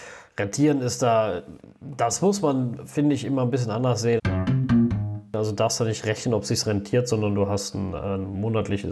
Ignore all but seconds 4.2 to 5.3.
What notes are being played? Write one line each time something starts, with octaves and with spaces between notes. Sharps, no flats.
F#2
C3
A#2
G#2